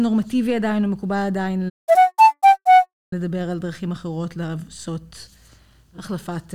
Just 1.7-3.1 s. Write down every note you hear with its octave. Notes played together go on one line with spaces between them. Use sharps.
E5
F#5
A5
G5
F#5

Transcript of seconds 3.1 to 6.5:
לדבר על דרכים אחרות לעשות החלפת